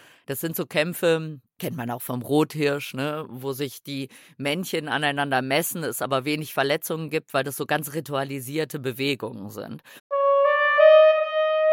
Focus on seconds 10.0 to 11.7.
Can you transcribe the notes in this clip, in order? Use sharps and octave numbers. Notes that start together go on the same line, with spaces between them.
C#5
D5
D#5
D#5